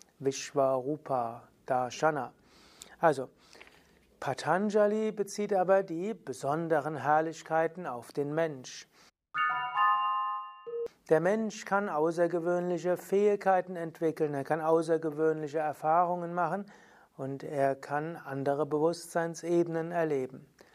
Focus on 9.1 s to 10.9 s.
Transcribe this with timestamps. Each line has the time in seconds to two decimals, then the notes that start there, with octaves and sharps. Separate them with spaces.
9.34 D#6 F6 F#6 A6 C#7 F7
9.50 F#5 B5
9.75 G#5 C6 D#6 A6 F7
10.67 A#4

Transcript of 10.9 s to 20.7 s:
Der Mensch kann außergewöhnliche Fähigkeiten entwickeln, er kann außergewöhnliche Erfahrungen machen und er kann andere Bewusstseinsebenen erleben.